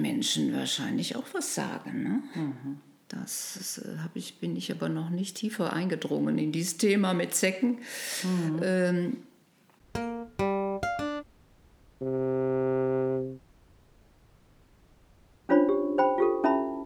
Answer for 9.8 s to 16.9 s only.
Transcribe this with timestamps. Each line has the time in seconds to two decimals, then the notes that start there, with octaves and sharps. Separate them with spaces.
9.95 A#3
10.39 G3
10.83 F5
10.99 D4
12.01 C3
15.49 C#4 D4 F4 C5 C#5 B5
15.69 G4
15.98 C5 G5 B5
16.18 F4 G4 A4
16.44 C#4 E4 E5 A5 B5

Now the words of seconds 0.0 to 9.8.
Menschen wahrscheinlich auch was sagen. Ne? Das ist, äh, ich, bin ich aber noch nicht tiefer eingedrungen in dieses Thema mit Zecken. Ähm,